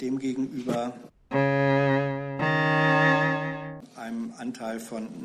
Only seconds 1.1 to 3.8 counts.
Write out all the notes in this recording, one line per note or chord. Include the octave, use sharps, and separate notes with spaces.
C#3
D#3 C#4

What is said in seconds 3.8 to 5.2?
einem Anteil von